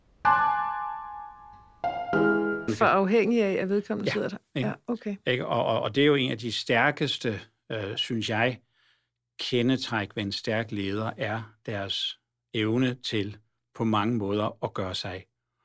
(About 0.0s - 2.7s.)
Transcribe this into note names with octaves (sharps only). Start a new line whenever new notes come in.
G#5 A5 C6 D6 F#6
F5
E3 G#3 F6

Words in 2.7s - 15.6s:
bliver for afhængig af, at vedkommende ja, sidder der. Ikke? Ja, okay. Ikke? Og, og, og det er jo en af de stærkeste, øh, synes jeg, kendetræk ved en stærk leder, er deres evne til på mange måder at gøre sig